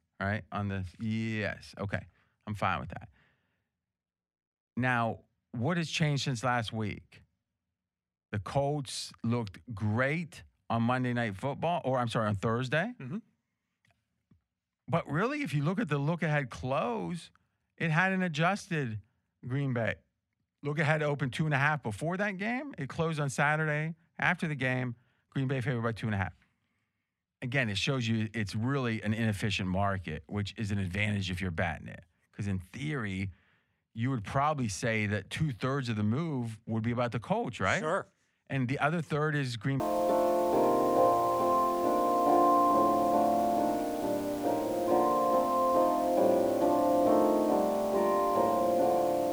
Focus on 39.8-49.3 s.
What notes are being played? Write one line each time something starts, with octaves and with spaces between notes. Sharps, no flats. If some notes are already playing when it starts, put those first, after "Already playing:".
Already playing: F3 A3 D#4
A3 D4 A4
C3 D#3 A#3 F4
A#2 F3 C4
A3 C4 F4 A4
D#3 A#3 D4 F4
D3 F3 C4 F4
A2 F3 A3
D3 A3 D4 F4
D#3 A#3 D4 A4
A#2 G3 D4
A2 F3 A#3 D#4
D3 F3 A#3 F4
F3 A3 C4 F4
F3 A3 D#4 A4
A2 G3 D4
F3 A3 D4
D#3 A3 D#4
D3 G3 D4
G3 A#3 F4 A#4
A2 F3 A#3
D3 A3 D4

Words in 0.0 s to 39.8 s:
right? On the, yes. Okay. I'm fine with that. Now, what has changed since last week? The Colts looked great on Monday Night Football, or I'm sorry, on Thursday. Mhm. But really, if you look at the look ahead close, it had an adjusted Green Bay. Look ahead opened two and a half before that game. It closed on Saturday after the game. Green Bay favored by two and a half. Again, it shows you it's really an inefficient market, which is an advantage if you're batting it. Because in theory, you would probably say that two thirds of the move would be about the coach, right? Sure. And the other third is Green